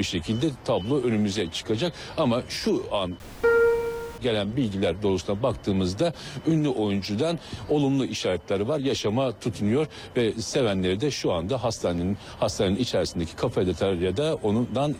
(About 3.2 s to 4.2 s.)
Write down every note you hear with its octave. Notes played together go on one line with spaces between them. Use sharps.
A#4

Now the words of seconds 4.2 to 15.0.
gelen bilgiler doğrusuna baktığımızda ünlü oyuncudan olumlu işaretler var. Yaşama tutunuyor ve sevenleri de şu anda hastanenin hastanenin içerisindeki kafeteryada onundan